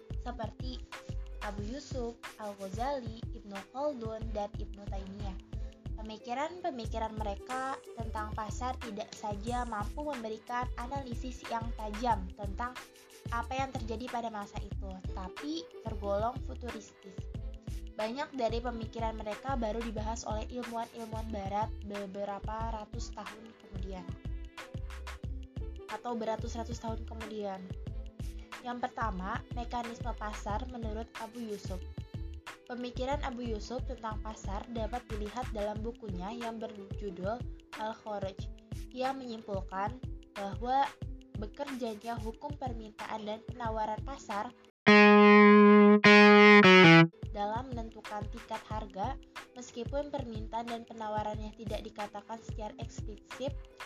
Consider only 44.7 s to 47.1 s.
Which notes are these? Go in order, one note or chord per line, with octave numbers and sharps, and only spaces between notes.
G#3
G#3
F#3
E3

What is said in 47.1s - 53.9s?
dalam menentukan tingkat harga meskipun permintaan dan penawarannya tidak dikatakan secara eksplisit